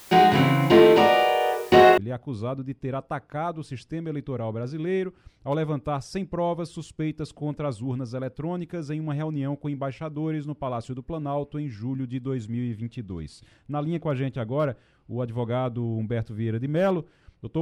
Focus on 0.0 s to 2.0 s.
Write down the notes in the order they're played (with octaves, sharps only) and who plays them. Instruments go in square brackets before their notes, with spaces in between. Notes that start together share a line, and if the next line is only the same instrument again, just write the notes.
[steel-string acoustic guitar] G#3 D#4 F#4 G#4
C#3 E3 C4
D#3 G3 A3 E4 F4 D#5
F#4 G#4 A#4 B4 D5 D#5
F#4 G#4 A#4 C5 D#5 E5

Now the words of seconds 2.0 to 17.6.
Ele é acusado de ter atacado o sistema eleitoral brasileiro ao levantar sem provas suspeitas contra as urnas eletrônicas em uma reunião com embaixadores no Palácio do Planalto em julho de 2022. Na linha com a gente agora, o advogado Humberto Vieira de Mello. Doutor